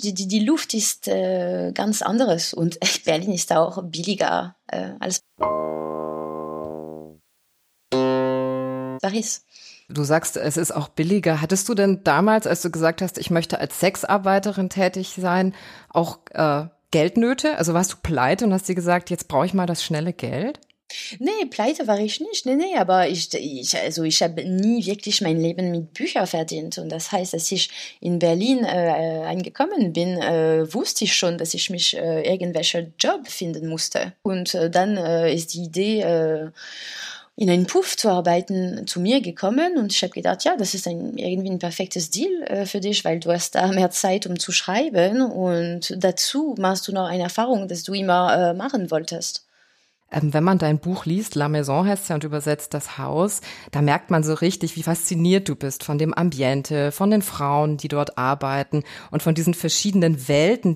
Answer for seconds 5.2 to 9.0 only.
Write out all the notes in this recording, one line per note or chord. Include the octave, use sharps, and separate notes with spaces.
D#2 D#5 C6
C3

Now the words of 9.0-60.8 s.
Paris. Du sagst, es ist auch billiger. Hattest du denn damals, als du gesagt hast, ich möchte als Sexarbeiterin tätig sein, auch äh, Geldnöte? Also warst du pleite und hast dir gesagt, jetzt brauche ich mal das schnelle Geld? Nee, pleite war ich nicht. Nee, nee, aber ich, ich also ich habe nie wirklich mein Leben mit Büchern verdient. Und das heißt, dass ich in Berlin äh, angekommen bin, äh, wusste ich schon, dass ich mich äh, irgendwelche Job finden musste. Und äh, dann äh, ist die Idee, äh, in einen Puff zu arbeiten, zu mir gekommen und ich habe gedacht, ja, das ist ein, irgendwie ein perfektes Deal äh, für dich, weil du hast da mehr Zeit, um zu schreiben und dazu machst du noch eine Erfahrung, dass du immer äh, machen wolltest. Ähm, wenn man dein Buch liest, La Maison heißt ja und übersetzt das Haus, da merkt man so richtig, wie fasziniert du bist von dem Ambiente, von den Frauen, die dort arbeiten und von diesen verschiedenen Welten,